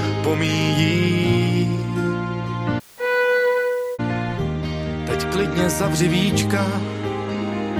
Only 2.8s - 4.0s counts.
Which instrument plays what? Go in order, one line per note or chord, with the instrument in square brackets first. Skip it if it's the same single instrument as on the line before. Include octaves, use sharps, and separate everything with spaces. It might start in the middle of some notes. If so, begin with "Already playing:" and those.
[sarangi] B4